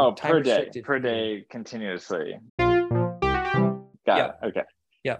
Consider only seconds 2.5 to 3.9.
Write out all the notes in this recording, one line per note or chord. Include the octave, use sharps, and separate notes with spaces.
A#1 F4
A#2 F3
C2 G4
F#4
G4
C3 E3 G3